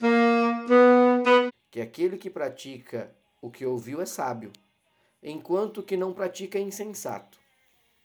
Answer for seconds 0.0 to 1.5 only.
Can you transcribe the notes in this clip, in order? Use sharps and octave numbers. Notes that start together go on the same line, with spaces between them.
A#3
B3
B3